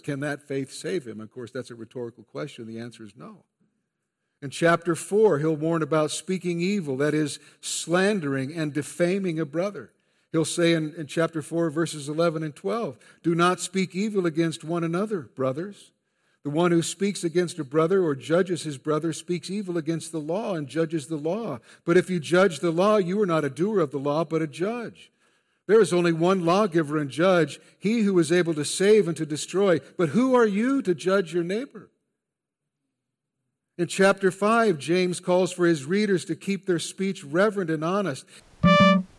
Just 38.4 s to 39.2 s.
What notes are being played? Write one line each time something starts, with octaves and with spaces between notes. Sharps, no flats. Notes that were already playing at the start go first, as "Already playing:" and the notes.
F3 G3 D5
F#3 G#3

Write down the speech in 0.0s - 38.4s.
Can that faith save him? Of course, that's a rhetorical question. The answer is no. In chapter 4, he'll warn about speaking evil, that is, slandering and defaming a brother. He'll say in, in, chapter 4, verses 11 and 12, Do not speak evil against one another, brothers. The one who speaks against a brother or judges his brother speaks evil against the law and judges the law. But if you judge the law, you are not a doer of the law, but a judge. There is only one lawgiver and judge, he who is able to save and to destroy. But who are you to judge your neighbor? In chapter 5, James calls for his readers to keep their speech reverent and honest.